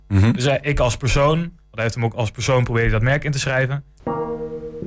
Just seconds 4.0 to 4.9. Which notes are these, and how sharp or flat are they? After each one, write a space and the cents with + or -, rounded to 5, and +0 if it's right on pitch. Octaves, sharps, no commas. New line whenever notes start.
D#3 +30 A#3 +0 A#5 +5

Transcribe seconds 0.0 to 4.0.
Mhm. Dus uh, ik als persoon, want hij heeft hem ook als persoon proberen dat merk in te schrijven.